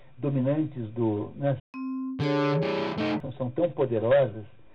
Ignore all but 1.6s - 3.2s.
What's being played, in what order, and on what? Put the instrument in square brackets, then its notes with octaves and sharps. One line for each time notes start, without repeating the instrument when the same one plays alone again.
[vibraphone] C4
[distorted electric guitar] D3 [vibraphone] G4 G#4 C#5
[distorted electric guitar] E3 G3
A3 D#4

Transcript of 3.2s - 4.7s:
são, são tão poderosas,